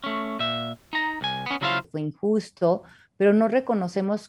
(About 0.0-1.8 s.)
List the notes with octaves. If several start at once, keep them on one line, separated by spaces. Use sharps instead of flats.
A3 C#4
A#2 E5
D#4 A#5
C2 G#5
B3 C#4
C#3 F#3 E4 F4 C5 F5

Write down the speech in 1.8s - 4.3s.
fue injusto, pero no reconocemos